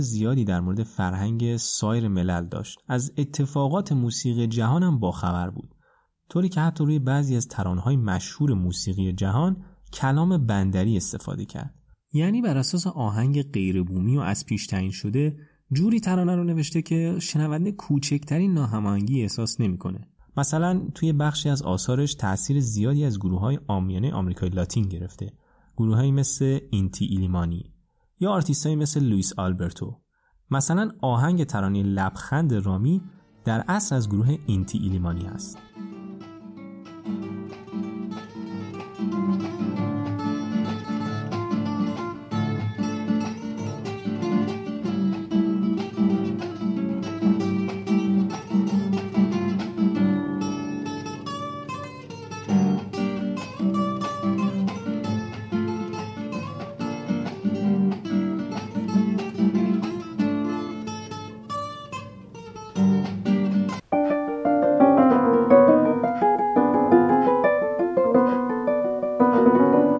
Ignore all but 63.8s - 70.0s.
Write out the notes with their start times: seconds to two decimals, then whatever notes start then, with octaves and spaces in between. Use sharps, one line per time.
63.92 D4 G5
64.10 D5
64.27 A#4
64.45 D4 F5
64.62 D4 C5
64.80 C#4 G4
64.97 C4 F5
65.11 B3 F5
65.24 A#3
65.33 A#4
65.50 B3 C#5
65.68 D#4
65.85 A#4
66.03 F5
66.21 G#4
66.38 G#4
66.56 B3 D4
66.74 C4 G#4
66.91 B3 F4
67.09 C4 G#4
67.26 B4
67.44 D5
67.61 A4
67.79 F4
67.97 C5
68.04 A#3
68.14 B3 C5
68.32 C5
68.49 A4
68.67 D5
68.84 F#4
69.02 D5
69.20 B3 B4
69.33 A#3 F#4
69.46 B3
69.55 C#4 F#4
69.72 D4 B4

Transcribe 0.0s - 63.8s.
زیادی در مورد فرهنگ سایر ملل داشت. از اتفاقات موسیقی جهان هم باخبر بود. طوری که حتی روی بعضی از ترانه‌های مشهور موسیقی جهان کلام بندری استفاده کرد. یعنی بر اساس آهنگ غیربومی و از پیش تعیین شده جوری ترانه رو نوشته که شنونده کوچکترین ناهماهنگی احساس نمی‌کنه. مثلا توی بخشی از آثارش تاثیر زیادی از گروه های آمیانه آمریکای لاتین گرفته. گروههایی مثل اینتی ایلیمانی یا آرتیستایی مثل لوئیس آلبرتو. مثلا آهنگ ترانه لبخند رامی در اصل از گروه اینتی ایلیمانی است